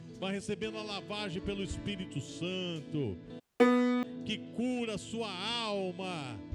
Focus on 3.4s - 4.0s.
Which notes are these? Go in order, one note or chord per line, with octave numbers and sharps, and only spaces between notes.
B3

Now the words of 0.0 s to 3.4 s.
vai recebendo a lavagem pelo Espírito Santo,